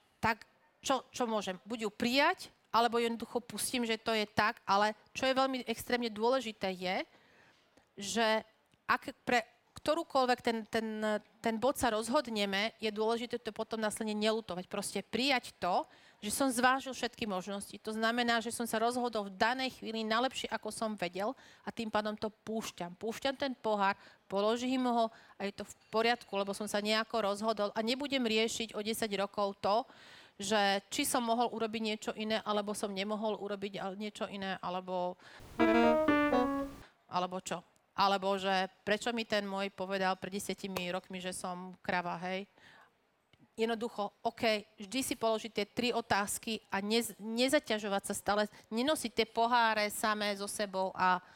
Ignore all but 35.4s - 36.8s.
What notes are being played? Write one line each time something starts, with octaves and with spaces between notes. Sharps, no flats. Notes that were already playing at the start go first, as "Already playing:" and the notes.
A#3 E4
A3
A#3
D#4
D4
B3 C#4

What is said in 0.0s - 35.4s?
tak čo, čo môžem? Buď ju prijať, alebo jednoducho pustím, že to je tak, ale čo je veľmi extrémne dôležité je, že ak pre ktorúkoľvek ten, ten, ten bod sa rozhodneme, je dôležité to potom následne nelutovať. Proste prijať to, že som zvážil všetky možnosti. To znamená, že som sa rozhodol v danej chvíli najlepšie, ako som vedel a tým pádom to púšťam. Púšťam ten pohár, položím ho a je to v poriadku, lebo som sa nejako rozhodol a nebudem riešiť o 10 rokov to, že či som mohol urobiť niečo iné, alebo som nemohol urobiť niečo iné, alebo,